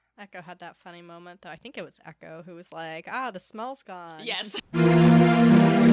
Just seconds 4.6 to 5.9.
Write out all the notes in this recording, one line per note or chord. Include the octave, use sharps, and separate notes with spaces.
E3 A#3 F4
E3 G3 A#3